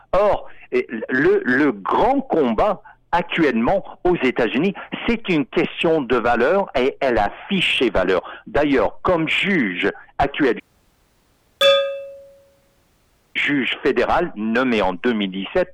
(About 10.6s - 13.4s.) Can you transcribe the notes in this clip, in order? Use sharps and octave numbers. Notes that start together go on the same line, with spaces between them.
C#5 D#6 G#6 D7 E7